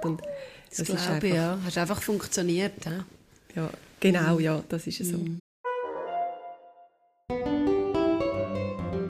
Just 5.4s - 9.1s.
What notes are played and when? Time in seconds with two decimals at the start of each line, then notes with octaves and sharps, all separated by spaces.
5.65 B4
5.83 D#2
5.94 F2
6.06 F5
7.30 B3
7.46 D4
7.67 G4
7.95 E4
8.20 C#5
8.34 G2
8.55 C5
8.79 F2
8.93 G3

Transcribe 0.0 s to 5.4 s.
Und das, das ist einfach, ja. Hast einfach funktioniert, ja? Ja, genau, ja, das ist so.